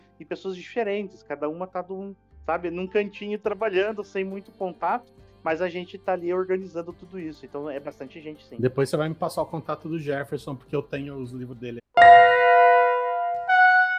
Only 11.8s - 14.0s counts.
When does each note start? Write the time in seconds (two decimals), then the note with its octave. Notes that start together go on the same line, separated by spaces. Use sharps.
11.97 B4 F5 A#6
13.49 F#5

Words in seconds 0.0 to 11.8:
e pessoas diferentes, cada uma tá do, sabe, num cantinho trabalhando, sem muito contato, mas a gente tá ali organizando tudo isso, então é bastante gente, sim. Depois você vai me passar o contato do Jefferson, porque eu tenho os livros dele